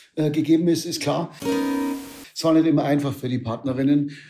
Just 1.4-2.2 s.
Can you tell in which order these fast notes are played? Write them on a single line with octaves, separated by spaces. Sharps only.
C#4 A#4 D#4 B3